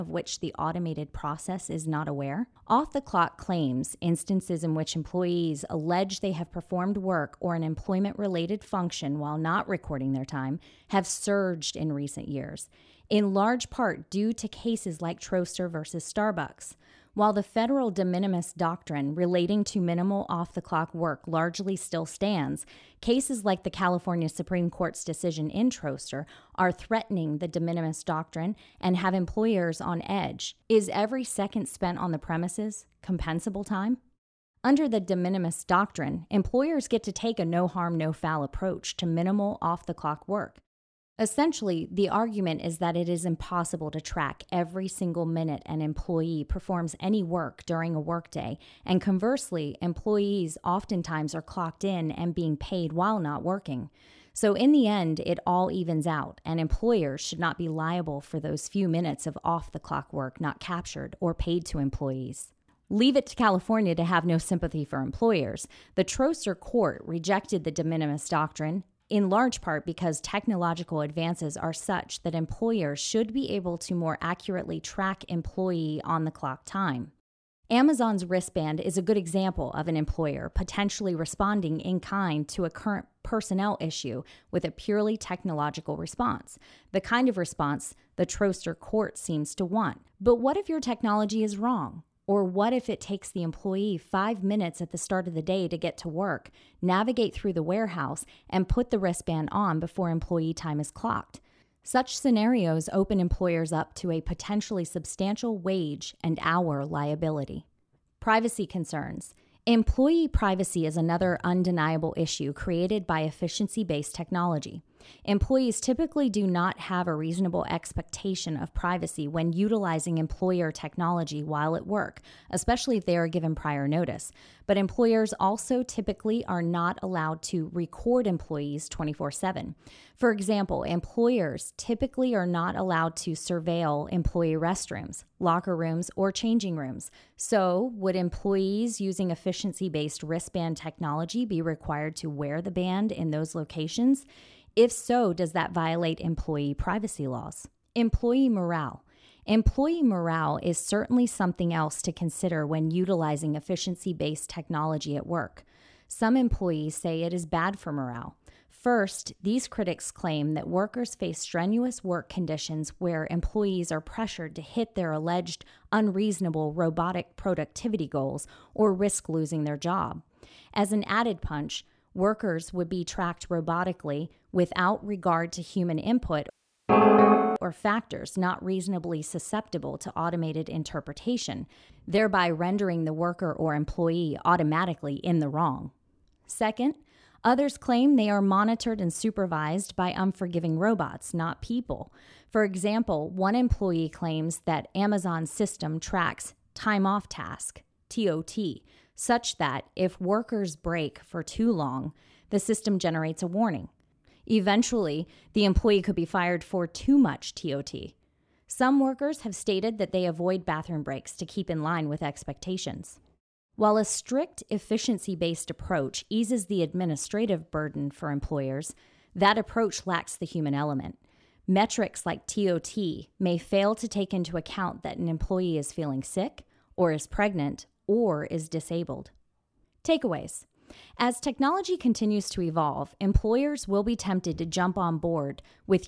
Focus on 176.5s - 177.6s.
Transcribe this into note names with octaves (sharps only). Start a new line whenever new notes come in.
F#3 G#3 A3 C4 G#4
D4 A4
F#4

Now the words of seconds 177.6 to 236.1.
or factors not reasonably susceptible to automated interpretation, thereby rendering the worker or employee automatically in the wrong. Second, others claim they are monitored and supervised by unforgiving robots, not people. For example, one employee claims that Amazon's system tracks time off task, TOT, such that if workers break for too long, the system generates a warning. Eventually, the employee could be fired for too much TOT. Some workers have stated that they avoid bathroom breaks to keep in line with expectations. While a strict efficiency based approach eases the administrative burden for employers, that approach lacks the human element. Metrics like TOT may fail to take into account that an employee is feeling sick, or is pregnant, or is disabled. Takeaways as technology continues to evolve, employers will be tempted to jump on board with